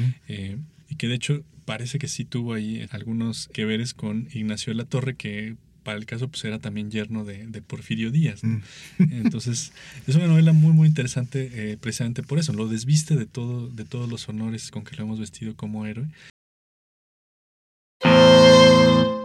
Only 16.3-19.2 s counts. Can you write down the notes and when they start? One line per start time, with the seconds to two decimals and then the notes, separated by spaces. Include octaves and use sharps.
18.05 E2 A2 C5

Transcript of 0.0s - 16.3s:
Eh, y que de hecho parece que sí tuvo ahí algunos que veres con Ignacio de la Torre, que para el caso pues era también yerno de, Porfirio Díaz. Mm. Entonces es una novela muy muy interesante eh, precisamente por eso, lo desviste de todo de todos los honores con que lo hemos vestido como héroe